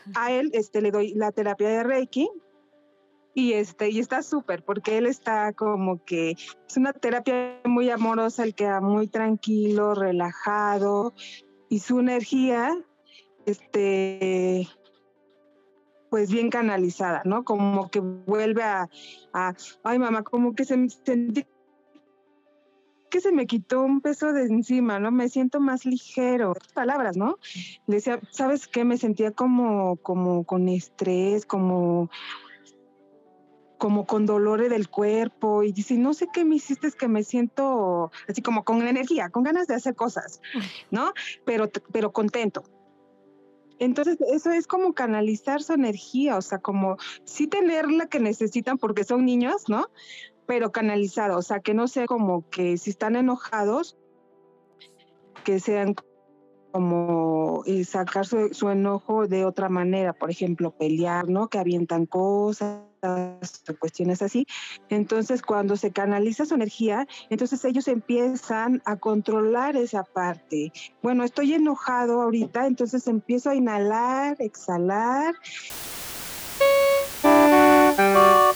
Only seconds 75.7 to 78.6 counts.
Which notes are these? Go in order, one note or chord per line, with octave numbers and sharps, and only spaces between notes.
C#5
D4 E4 G4
F#4
G3 G5
F#4 D5